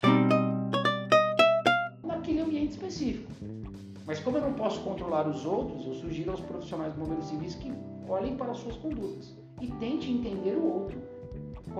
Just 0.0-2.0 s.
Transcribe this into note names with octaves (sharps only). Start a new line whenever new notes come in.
B2 G3 C4 D#4 D5
D#5
C#5
D5
D#5
E5
F5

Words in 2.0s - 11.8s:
naquele ambiente específico. Mas como eu não posso controlar os outros, eu sugiro aos profissionais bombeiros civis que olhem para as suas condutas e tente entender o outro com